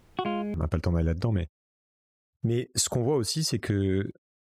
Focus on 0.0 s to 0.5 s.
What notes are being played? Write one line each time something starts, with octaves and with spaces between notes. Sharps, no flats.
F#4
G#3 F4